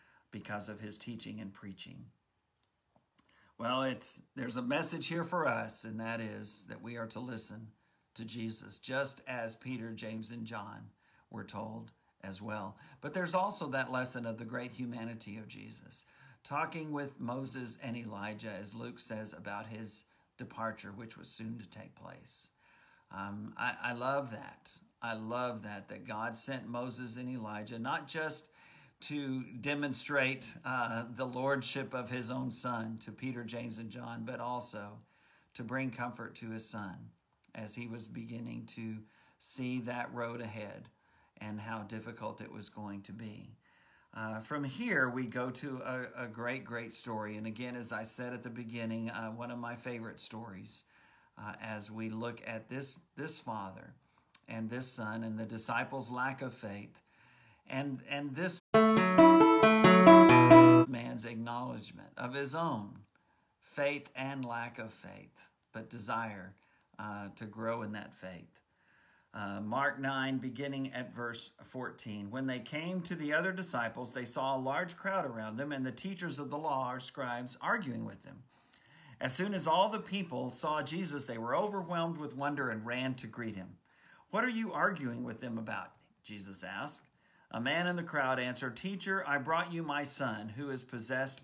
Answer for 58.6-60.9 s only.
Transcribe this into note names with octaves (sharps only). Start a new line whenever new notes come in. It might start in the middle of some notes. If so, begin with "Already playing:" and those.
A3
F#3
E4
A4
A3
F#3
E4
B2
E4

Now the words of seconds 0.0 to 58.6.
because of his teaching and preaching. Well, it's there's a message here for us, and that is that we are to listen to Jesus, just as Peter, James, and John were told as well. But there's also that lesson of the great humanity of Jesus talking with Moses and Elijah, as Luke says about his departure, which was soon to take place. Um, I, I love that. I love that, that God sent Moses and Elijah not just to demonstrate uh, the lordship of his own son to Peter, James, and John, but also to bring comfort to his son as he was beginning to see that road ahead and how difficult it was going to be. Uh, from here, we go to a, a, great, great story. And again, as I said at the beginning, uh, one of my favorite stories uh, as we look at this, this father and this son and the disciples' lack of faith and, and this